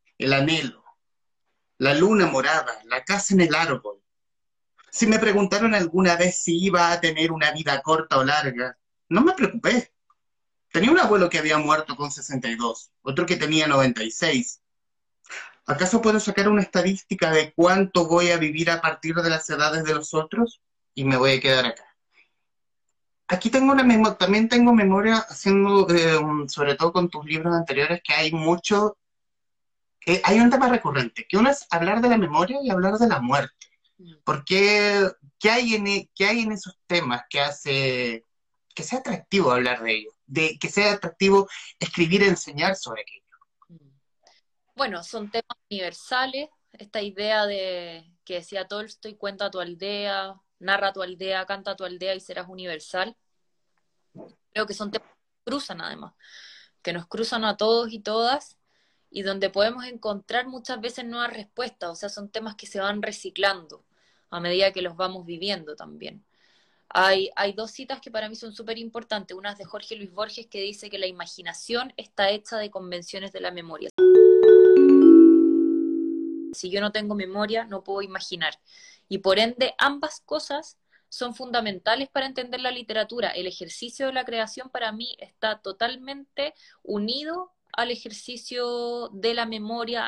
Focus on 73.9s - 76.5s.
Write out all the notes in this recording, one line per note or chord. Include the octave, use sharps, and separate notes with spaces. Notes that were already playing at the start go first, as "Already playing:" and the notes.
F#4
A4
A4
F#4
F#4
C#4
C#4
E4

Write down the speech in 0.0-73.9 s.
el anhelo, la luna morada, la casa en el árbol, si me preguntaron alguna vez si iba a tener una vida corta o larga, no me preocupé. Tenía un abuelo que había muerto con 62, otro que tenía 96. ¿Acaso puedo sacar una estadística de cuánto voy a vivir a partir de las edades de los otros? Y me voy a quedar acá. Aquí tengo una memoria, también tengo memoria haciendo, eh, sobre todo con tus libros anteriores, que hay mucho, eh, hay un tema recurrente, que uno es hablar de la memoria y hablar de la muerte. ¿Por qué, hay en, e, qué hay en esos temas que hace que sea atractivo hablar de ellos? De, que sea atractivo escribir y enseñar sobre aquello. Bueno, son temas universales. Esta idea de que decía Tolstoy, cuenta tu aldea, narra tu aldea, canta tu aldea y serás universal. Creo que son temas que cruzan además. que nos cruzan a todos y todas y donde podemos encontrar muchas veces nuevas respuestas, o sea, son temas que se van reciclando a medida que los vamos viviendo también. Hay, dos citas que para mí son súper importantes. Una es de Jorge Luis Borges que dice que la imaginación está hecha de convenciones de la memoria.